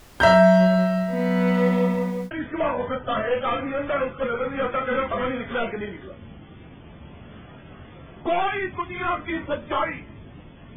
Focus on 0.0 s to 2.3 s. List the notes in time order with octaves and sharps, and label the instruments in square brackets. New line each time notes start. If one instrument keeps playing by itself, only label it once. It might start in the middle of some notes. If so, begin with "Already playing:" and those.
[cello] F#3 [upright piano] E5 A#5 G6
[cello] F#3 B3